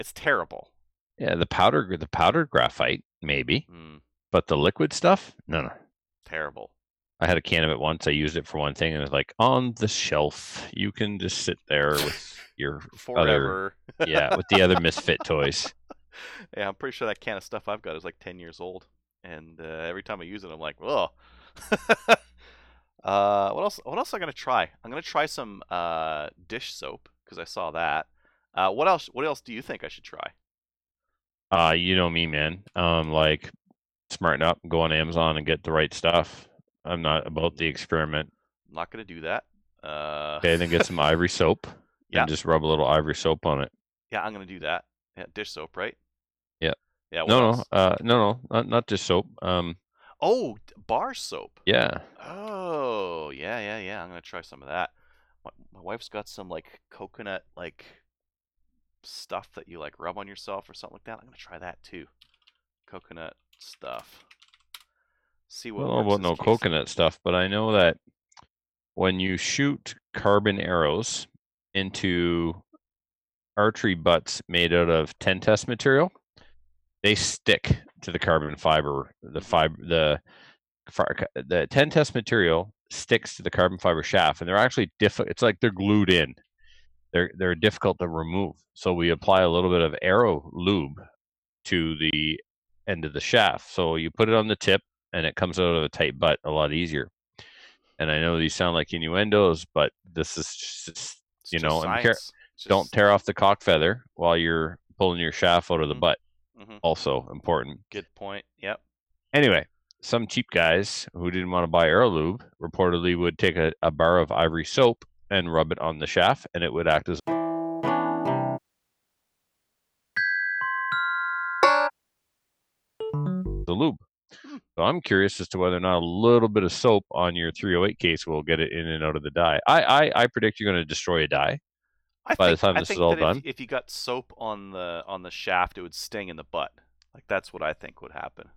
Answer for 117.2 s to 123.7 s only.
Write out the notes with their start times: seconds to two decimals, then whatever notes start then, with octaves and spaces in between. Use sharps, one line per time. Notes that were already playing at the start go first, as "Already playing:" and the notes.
117.27 E3 C5 D5
117.83 E3 B3 C#4 D4
118.25 C3 G3
120.16 G6 G#6 B6
120.61 C6
120.92 F6
121.63 D4 C#5 G#5 A#5
123.00 A4
123.14 D3
123.26 F#3
123.46 G1